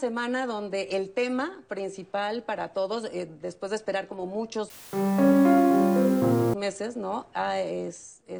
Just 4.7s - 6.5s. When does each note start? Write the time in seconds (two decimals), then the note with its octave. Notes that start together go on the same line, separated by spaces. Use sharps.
4.93 G3
5.18 C#4
5.45 F4
5.70 G3
5.96 C4
6.22 A#2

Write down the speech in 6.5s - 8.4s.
meses, ¿no? Ah, es,